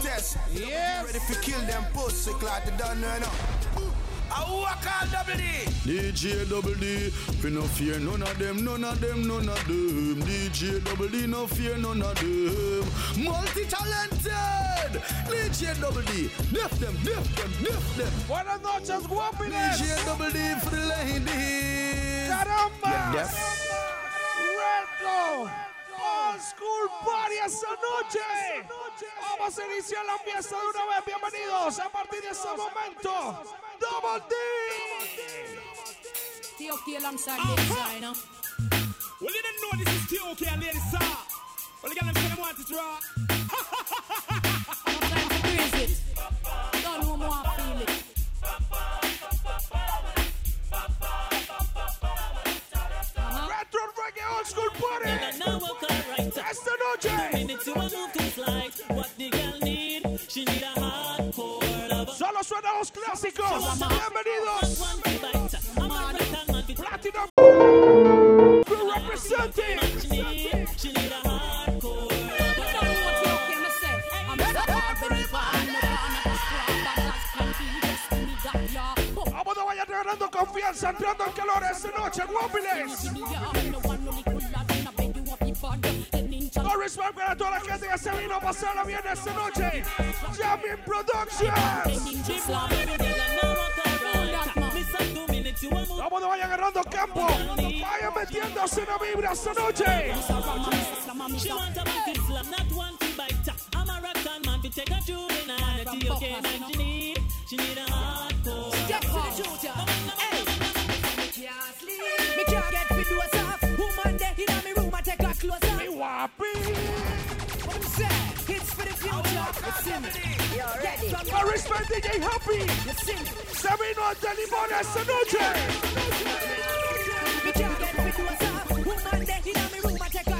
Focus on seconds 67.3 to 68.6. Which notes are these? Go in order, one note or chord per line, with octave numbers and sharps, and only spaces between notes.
E4 C5
E4
A#4
E4
A#4
A3
E4 A4
A3
E4 A#4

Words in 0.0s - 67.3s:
test. Yes. Ready to kill them pussy clot. They don't know enough. I walk on double D. DJ Double D, we no fear none of them, none of them, none of them. DJ Double D, no fear none of them. Multi-talented, DJ Double D, lift them, lift them, lift them. Buenas noches, guapiles. DJ Double D for the ladies. Caramba. Yes. Retro. Old School Party esta noche. Vamos a iniciar la fiesta de una vez. Bienvenidos a partir de ese momento. Double D. T.O.K. alongside. Well, you didn't know this is T.O.K. and Lady Star. Well, want time to praise it. Don't know more feel it. Reggae Old School Party. Esta noche. Minutes you want move to slide. What the girl need? She need a hardcore lover. Solo suenan los clásicos. Bienvenidos. Platinum